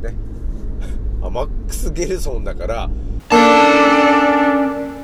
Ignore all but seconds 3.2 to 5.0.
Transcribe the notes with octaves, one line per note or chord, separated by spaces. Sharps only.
A#3 C#4 D4 A4 D5 A5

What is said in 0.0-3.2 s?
ね。あ、マックス・ゲルソンだから、